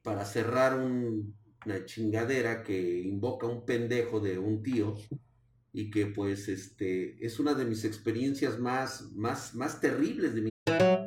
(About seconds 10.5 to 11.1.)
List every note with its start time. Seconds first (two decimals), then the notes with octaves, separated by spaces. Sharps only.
10.67 E3
10.80 F#3